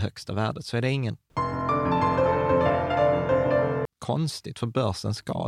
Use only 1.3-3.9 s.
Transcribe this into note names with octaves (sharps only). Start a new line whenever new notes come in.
F1 C6
F1
D3 D6
F2
A5
F1 C6
F1 C5
A4
D3 C5
F2 C5
D5
F1 F5
F1
F5
D3 D5
F2
F1 C5
F1
D5
D3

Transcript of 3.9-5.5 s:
konstigt, för börsen ska